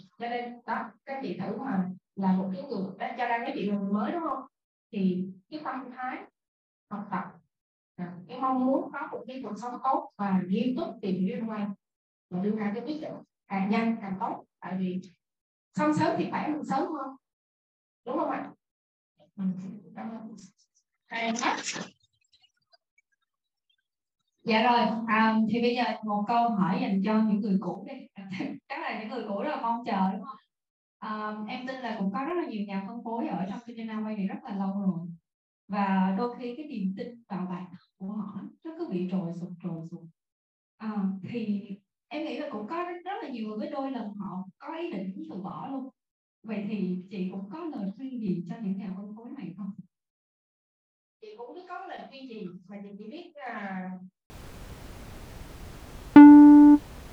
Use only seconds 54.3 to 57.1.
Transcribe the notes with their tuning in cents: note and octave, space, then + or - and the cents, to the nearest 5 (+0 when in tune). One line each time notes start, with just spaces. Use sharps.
D4 +0